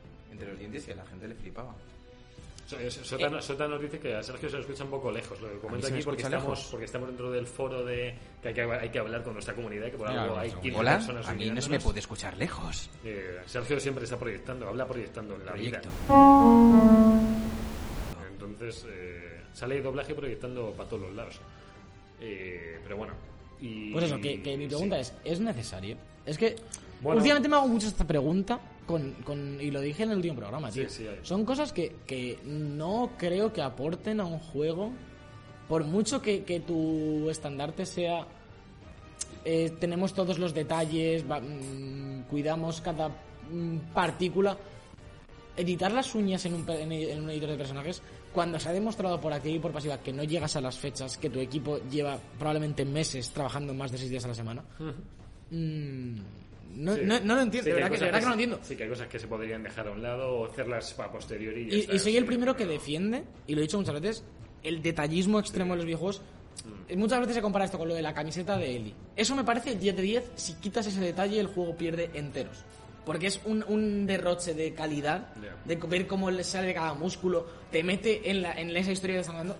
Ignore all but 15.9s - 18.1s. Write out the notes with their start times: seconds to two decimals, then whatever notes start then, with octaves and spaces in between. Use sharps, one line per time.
16.09 C#4
16.40 A#3
16.71 A3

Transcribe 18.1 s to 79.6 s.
vida. Entonces eh, sale de doblaje proyectando para todos los lados. Eh, pero bueno. Y, Pues eso, que, que mi pregunta sí. es, ¿es necesario? Es que Bueno. últimamente me hago mucho esta pregunta con, con- y lo dije en el último programa, Sí, tío. sí, hay. Son cosas que, que no creo que aporten a un juego, por mucho que, que tu estandarte sea... eh, tenemos todos los detalles, va- mm, cuidamos cada mm, partícula. Editar las uñas en un, en en un editor de personajes, cuando se ha demostrado por activa y por pasiva que no llegas a las fechas, que tu equipo lleva probablemente meses trabajando más de seis días a la semana, no, Sí. no, no lo entiendo, Sí, de verdad, que, no lo entiendo. Sí, que hay cosas que se podrían dejar a un lado o hacerlas a posteriori. y ya Y, está, y soy el primero que defiende, y lo he dicho muchas veces, el detallismo extremo de los videojuegos. Mm. Eh, Muchas veces se compara esto con lo de la camiseta de Eli. Eso me parece 10 de 10. Si quitas ese detalle, el juego pierde enteros. Porque es un, un derroche de calidad, de ver cómo le sale cada músculo, te mete en, la, en esa historia que están dando.